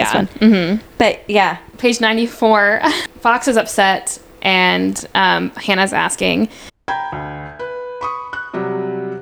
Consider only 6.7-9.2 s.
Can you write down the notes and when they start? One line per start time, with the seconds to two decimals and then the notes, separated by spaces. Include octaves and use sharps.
6.88 G5 A#5 B5 G6 G#6
7.12 D2
7.59 B4
8.01 B5 C#6 D#6
8.33 F#6
8.54 C3 F#3 G3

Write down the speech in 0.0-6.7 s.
this one. Mm-hmm. But yeah, Page 94. Fox is upset and um, Hannah's asking,